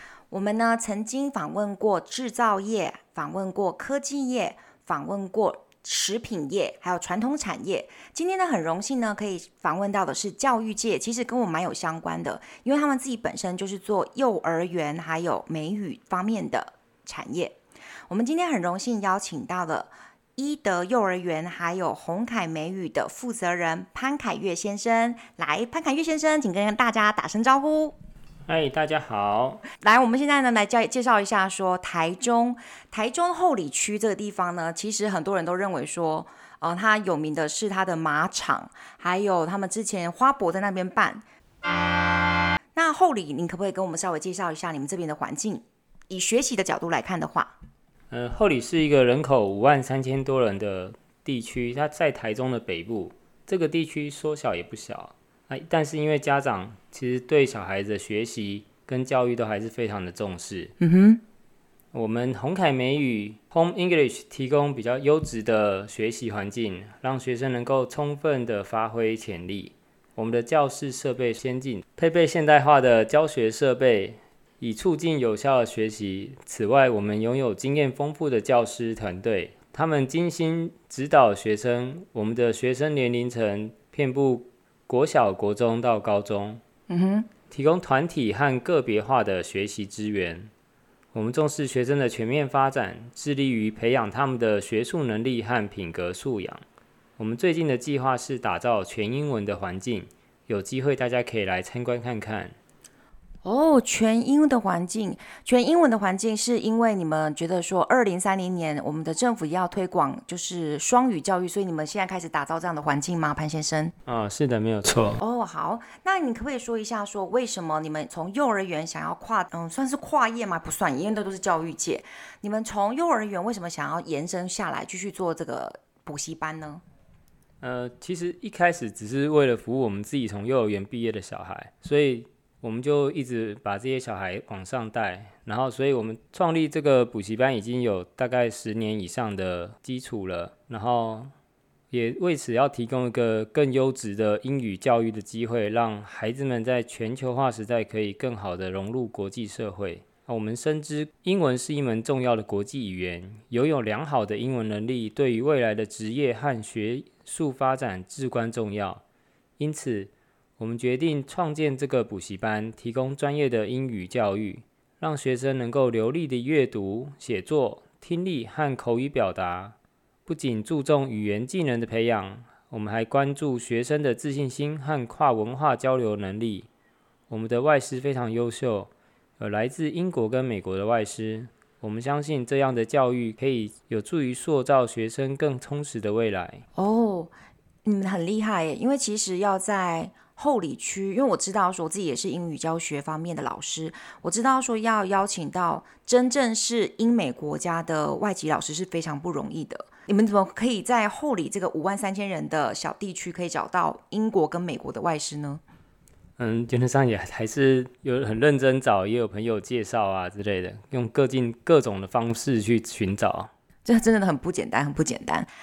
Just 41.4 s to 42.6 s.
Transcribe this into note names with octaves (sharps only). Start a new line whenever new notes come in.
F2 F3 D4 C5 F5